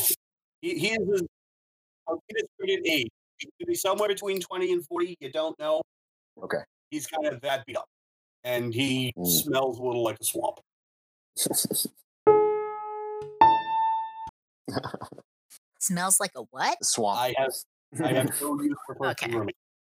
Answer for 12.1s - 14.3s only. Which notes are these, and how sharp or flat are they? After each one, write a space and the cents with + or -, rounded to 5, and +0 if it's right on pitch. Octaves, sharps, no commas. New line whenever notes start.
G#4 +35
A5 +20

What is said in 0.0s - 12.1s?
he is a, a distributed age. He could be somewhere between twenty and forty. You don't know. okay. He's kind of that beat up, and he Mm. smells a little like a swamp.